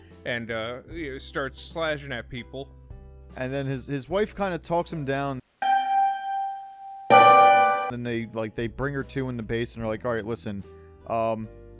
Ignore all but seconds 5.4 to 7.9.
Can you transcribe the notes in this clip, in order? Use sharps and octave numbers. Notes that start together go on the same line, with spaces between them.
G5
B4 D5 G5 A5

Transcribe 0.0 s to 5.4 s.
and uh you know, starts slashing at people. And then his his wife kind of talks him down.